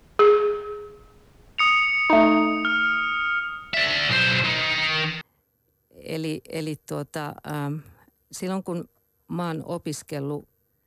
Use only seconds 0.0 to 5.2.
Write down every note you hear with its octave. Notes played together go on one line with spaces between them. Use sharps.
G#4
D#6 C#7 F7
A3 D#4
F6
D5 E5
B1 C5
D#3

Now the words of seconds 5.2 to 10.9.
Eli, eli tuota, ähm, silloin kun mä oon opiskellut